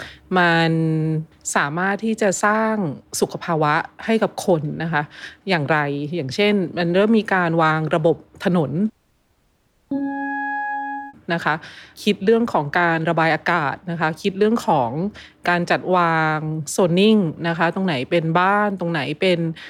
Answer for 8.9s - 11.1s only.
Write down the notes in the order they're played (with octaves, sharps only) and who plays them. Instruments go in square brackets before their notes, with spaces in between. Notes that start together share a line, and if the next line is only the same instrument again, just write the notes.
[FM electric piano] C#4 [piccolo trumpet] G#5